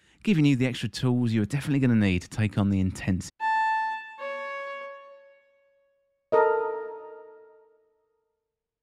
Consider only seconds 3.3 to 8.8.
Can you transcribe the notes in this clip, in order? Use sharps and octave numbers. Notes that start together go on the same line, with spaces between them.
A5
C#5
A4 A#4 D#5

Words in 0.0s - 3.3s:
giving you the extra tools you're definitely going to need to take on the intense